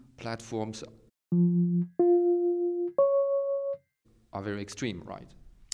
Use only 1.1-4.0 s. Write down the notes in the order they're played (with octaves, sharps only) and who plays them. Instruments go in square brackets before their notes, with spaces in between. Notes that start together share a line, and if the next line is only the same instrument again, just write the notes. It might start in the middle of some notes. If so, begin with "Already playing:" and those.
[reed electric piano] F3
F4
C#5